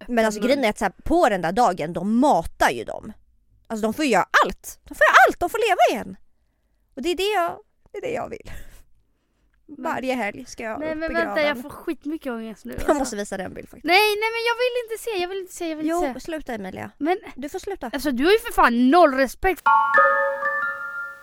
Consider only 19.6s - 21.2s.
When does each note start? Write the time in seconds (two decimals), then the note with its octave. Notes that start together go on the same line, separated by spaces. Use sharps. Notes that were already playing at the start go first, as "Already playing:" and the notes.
19.66 A5 A#5 C#6 F6
19.94 C#5 D#6 G#6 A6
20.42 D6 A6
20.62 F6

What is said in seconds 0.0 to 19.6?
Men alltså grejen är att så här, på den där dagen, de matar ju dem. Alltså de får ju göra allt. De får göra allt, de får leva igen. Och det är det jag, det är det jag vill. Varje helg ska jag Nej men vänta jag får skitmycket ångest nu. Jag alltså. måste visa dig en bild faktiskt. Nej nej men jag vill inte se, jag vill inte se, jag vill inte Jo, se. sluta Emilia. Men Du får sluta. alltså du har ju för fan noll respekt